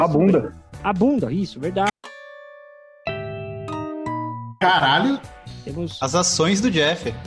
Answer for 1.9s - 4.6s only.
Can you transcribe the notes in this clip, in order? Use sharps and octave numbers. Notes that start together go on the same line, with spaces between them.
C#5 D5
D#1 G#2 D3 G4 E5
D#4 A#5 D#6
A#2 A#3 B5